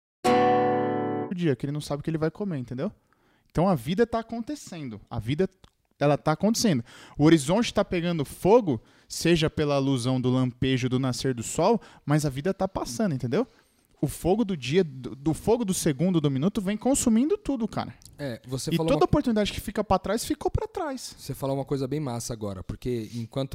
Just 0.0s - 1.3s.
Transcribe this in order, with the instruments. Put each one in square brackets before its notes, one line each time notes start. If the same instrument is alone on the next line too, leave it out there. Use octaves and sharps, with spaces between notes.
[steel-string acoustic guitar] A2 D3 B3 F#4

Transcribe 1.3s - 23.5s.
o dia, que ele não sabe o que ele vai comer, entendeu? Então a vida tá acontecendo. A vida ela tá acontecendo. O horizonte está pegando fogo, seja pela alusão do lampejo do nascer do sol, mas a vida tá passando, entendeu? O fogo do dia, do, do fogo do segundo, do minuto, vem consumindo tudo, cara. É, você e toda uma... oportunidade que fica pra trás, ficou pra trás. Você falou uma coisa bem massa agora, porque enquanto